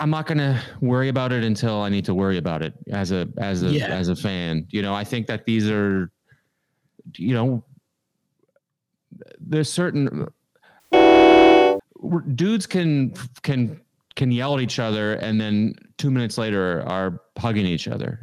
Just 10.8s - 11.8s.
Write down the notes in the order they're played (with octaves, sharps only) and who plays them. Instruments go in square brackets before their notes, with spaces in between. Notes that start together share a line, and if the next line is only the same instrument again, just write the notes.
[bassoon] G2 [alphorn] E4 [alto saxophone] F#4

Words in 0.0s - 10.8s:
I'm not going to worry about it until I need to worry about it as a as a Yeah. as a fan. You know, I think that these are, you know, there's certain